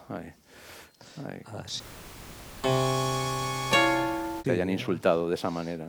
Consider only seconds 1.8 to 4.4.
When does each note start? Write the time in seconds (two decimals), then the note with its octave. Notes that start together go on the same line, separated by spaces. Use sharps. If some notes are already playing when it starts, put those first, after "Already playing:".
2.64 C3 D4 G#5 C#6
3.71 E4 F4 C#5 D5 A5